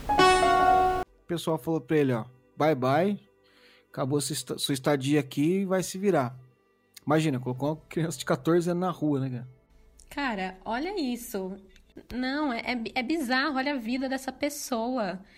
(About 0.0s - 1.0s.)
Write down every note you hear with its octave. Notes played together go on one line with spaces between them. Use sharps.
G#5
F#4 F#5
F5
F5
F#5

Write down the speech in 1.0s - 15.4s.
o pessoal falou para ele, ó, bye bye, acabou sua estadia aqui e vai se virar. Imagina, colocou uma criança de 14 anos na rua, né, cara? Cara, olha isso. Não, é, é, é bizarro, olha a vida dessa pessoa.